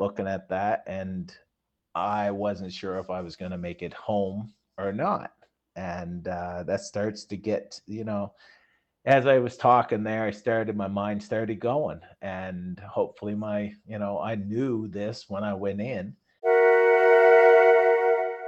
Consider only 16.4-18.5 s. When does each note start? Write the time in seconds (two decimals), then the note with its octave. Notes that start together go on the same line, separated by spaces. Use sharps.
16.44 F#4 A#4 E5 F#5